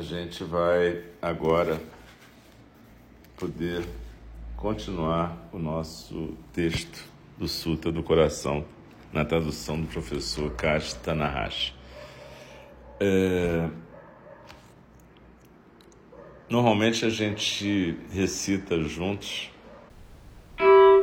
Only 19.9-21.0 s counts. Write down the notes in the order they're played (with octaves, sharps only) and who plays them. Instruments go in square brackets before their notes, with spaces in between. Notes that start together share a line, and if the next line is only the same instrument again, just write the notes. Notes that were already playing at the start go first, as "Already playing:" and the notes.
[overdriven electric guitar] E4 [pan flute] G4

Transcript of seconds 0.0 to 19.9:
gente vai agora poder continuar o nosso texto do Sutra do Coração, na tradução do professor Kashi Tanahashi. É... Normalmente a gente recita juntos